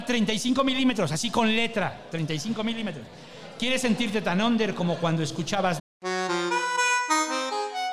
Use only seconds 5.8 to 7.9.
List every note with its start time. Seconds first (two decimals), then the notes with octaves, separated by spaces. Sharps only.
6.04 F#3
6.29 F3
6.51 B4
6.77 B4
7.10 D#4
7.29 C4
7.51 G#4
7.73 F#5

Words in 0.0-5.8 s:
35 milímetros, así con letra, 35 milímetros. ¿Quieres sentirte tan under como cuando escuchabas